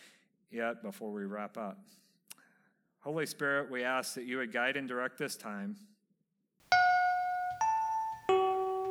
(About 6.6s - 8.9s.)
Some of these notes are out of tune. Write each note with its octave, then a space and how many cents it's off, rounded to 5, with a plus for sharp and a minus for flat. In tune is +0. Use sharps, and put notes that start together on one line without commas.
F#5 -35
A5 +10
F#4 +40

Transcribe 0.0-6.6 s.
yet before we wrap up. Holy Spirit, we ask that you would guide and direct this time.